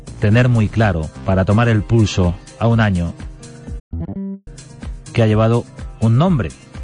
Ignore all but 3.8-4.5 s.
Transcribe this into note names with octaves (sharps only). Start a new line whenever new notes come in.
E2
E3
G2
G3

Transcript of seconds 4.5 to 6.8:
que ha llevado un nombre,